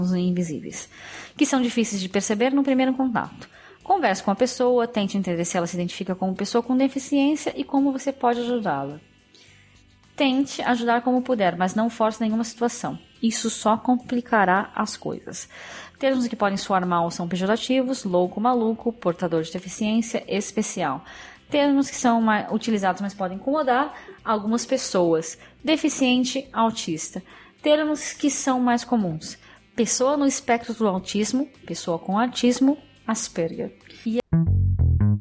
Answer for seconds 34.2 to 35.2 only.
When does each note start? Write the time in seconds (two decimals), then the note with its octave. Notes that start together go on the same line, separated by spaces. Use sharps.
34.33 E3
34.47 F#1
34.79 E1
35.01 G#2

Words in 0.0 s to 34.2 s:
nos invisíveis, que são difíceis de perceber no primeiro contato. Converse com a pessoa, tente entender se ela se identifica como pessoa com deficiência e como você pode ajudá-la. Tente ajudar como puder, mas não force nenhuma situação. Isso só complicará as coisas. Termos que podem soar mal são pejorativos, louco, maluco, portador de deficiência especial. Termos que são utilizados, mas podem incomodar algumas pessoas. Deficiente, autista. Termos que são mais comuns. Pessoa no espectro do autismo, pessoa com autismo, Asperger. E